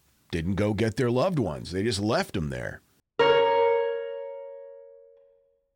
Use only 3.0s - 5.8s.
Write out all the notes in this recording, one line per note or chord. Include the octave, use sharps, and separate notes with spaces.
A#4 C#5